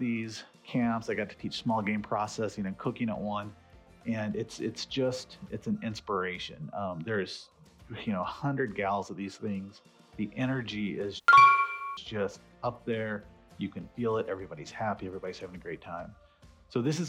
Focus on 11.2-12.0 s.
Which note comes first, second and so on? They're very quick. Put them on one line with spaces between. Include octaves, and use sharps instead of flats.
F6 C#6 D7